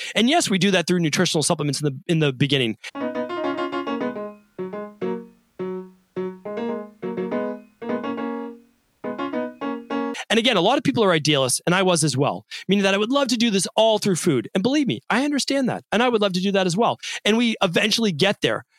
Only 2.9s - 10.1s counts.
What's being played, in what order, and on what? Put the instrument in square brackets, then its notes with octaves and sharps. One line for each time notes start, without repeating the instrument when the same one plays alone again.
[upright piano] C#4
B3 D#4
B3 D#4
F4
D#4
C#4 F4
D#4
C#4 F4
C#4 F4
A#3 C#4
G#3 B3
G#3
F#3
G#3
F#3 A#3
F#3
F#3
G#3
A#3
G#3
F#3 A#3
F#3 A#3
G#3 B3
A#3
G#3 B3
A#3 C#4
A#3 C#4
G#3 B3
C#4 F4
B3 D#4
A#3 C#4
A#3 C#4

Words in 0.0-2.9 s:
And yes, we do that through nutritional supplements in the in the beginning.